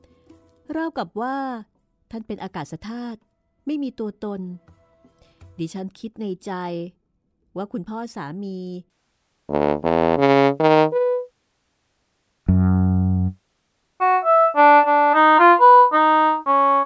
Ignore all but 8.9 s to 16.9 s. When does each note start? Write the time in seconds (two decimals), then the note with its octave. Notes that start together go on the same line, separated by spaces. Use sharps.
9.49 D2
9.84 E2
10.18 C#3
10.60 D#3
10.93 B4
12.48 F#2
14.00 F#4
14.24 E5
14.56 D4
14.86 D4
15.14 D#4
15.39 F4
15.60 B4
15.93 D#4
16.47 C#4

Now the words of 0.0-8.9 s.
เล่ากับว่าท่านเป็นอากาศธาตุไม่มีตัวตนดิฉันคิดในใจว่าคุณพ่อสามี